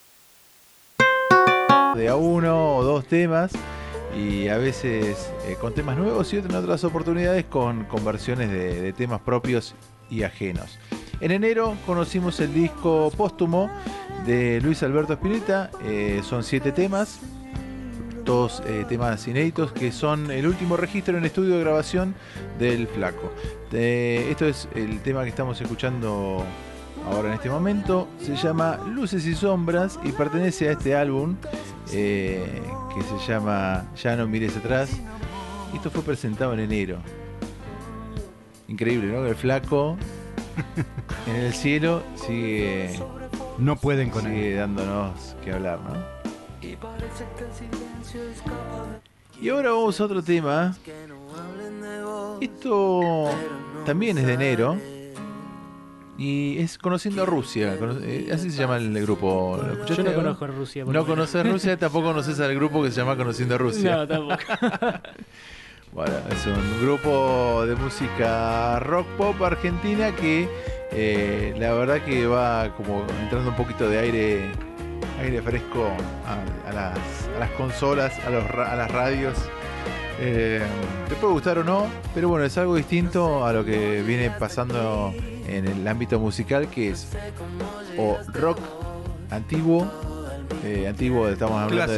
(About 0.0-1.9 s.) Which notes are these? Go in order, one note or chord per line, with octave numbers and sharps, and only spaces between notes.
C5
F#4
D5
C#4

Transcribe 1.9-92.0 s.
De a uno o dos temas y a veces eh, con temas nuevos y otras oportunidades con, con versiones de, temas propios y ajenos. En enero conocimos el disco póstumo de Luis Alberto Spinetta, eh, son siete temas, todos temas inéditos que son el último registro en estudio de grabación del Flaco. Eh, esto es el tema que estamos escuchando ahora en este momento, se llama Luces y Sombras y pertenece a este álbum eh, que se llama Ya no mires atrás. Esto fue presentado en enero. Increíble, ¿no? El flaco en el cielo sigue. No pueden con sigue dándonos que hablar, ¿no? Y ahora vamos a otro tema. Esto también es de enero. Y es Conociendo a Rusia. Eh, Así se llama el grupo. ¿Lo escuchaste Yo no conozco a Rusia, No conoces Rusia, tampoco conoces al grupo que se llama Conociendo a Rusia. No, tampoco. Bueno, es un grupo de música rock pop argentina que eh, la verdad que va como entrando un poquito de aire aire fresco a, a las, a las consolas, a, los, ra- a las radios. Eh, te puede gustar o no, pero bueno, es algo distinto a lo que viene pasando en el ámbito musical, que es o rock antiguo, eh, antiguo, estamos hablando Clásico.